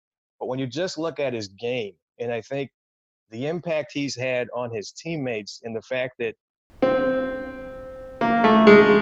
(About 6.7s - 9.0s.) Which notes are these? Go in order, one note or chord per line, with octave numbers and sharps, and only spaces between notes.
C4
A#3
A3
G#3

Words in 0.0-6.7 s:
But when you just look at his game, and I think the impact he's had on his teammates and the fact that